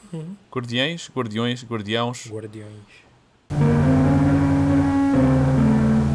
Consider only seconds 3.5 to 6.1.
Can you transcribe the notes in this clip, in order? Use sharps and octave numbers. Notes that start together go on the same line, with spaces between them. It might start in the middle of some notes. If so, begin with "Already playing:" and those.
Already playing: G1 F2 D3
A#3
C4
C#4
C#4
C#4
E1 D#2 C#3 C4
A3